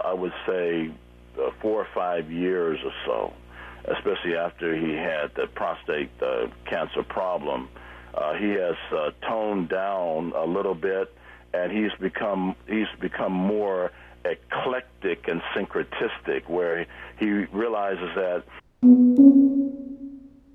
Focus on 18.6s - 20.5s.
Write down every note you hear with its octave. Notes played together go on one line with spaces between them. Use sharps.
B3
C#4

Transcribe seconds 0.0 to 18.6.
I would say, uh, four or five years or so, especially after he had the prostate uh, cancer problem. Uh, he has uh, toned down a little bit, and he's become he's become more eclectic and syncretistic, where he realizes that